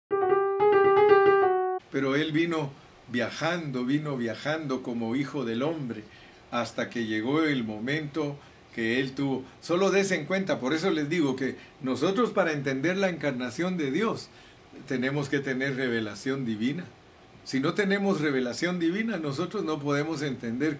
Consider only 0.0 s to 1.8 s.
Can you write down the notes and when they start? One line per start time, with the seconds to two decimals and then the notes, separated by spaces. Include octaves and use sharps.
0.11 G4
0.21 F#4
0.29 G4
0.60 G#4
0.72 G4
0.84 G4
0.96 G#4
1.09 G4
1.26 G4
1.42 F#4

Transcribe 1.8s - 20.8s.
pero Él vino viajando, vino viajando como hijo del hombre, hasta que llegó el momento que él tuvo. Solo des en cuenta, por eso les digo que nosotros para entender la encarnación de Dios tenemos que tener revelación divina. Si no tenemos revelación divina, nosotros no podemos entender